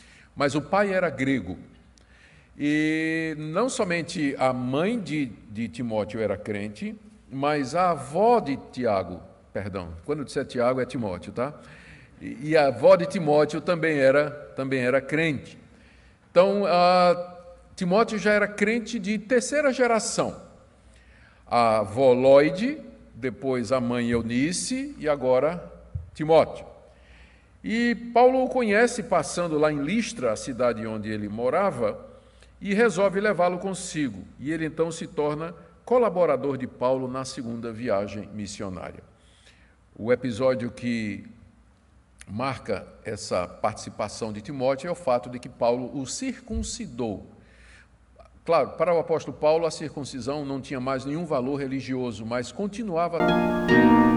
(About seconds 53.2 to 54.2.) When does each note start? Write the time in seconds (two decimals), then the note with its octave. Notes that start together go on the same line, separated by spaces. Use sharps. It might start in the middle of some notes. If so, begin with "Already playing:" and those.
Already playing: F3 A#3 D4 D#5 F5
53.28 G#5
53.68 B2 A#3 D#4 A#5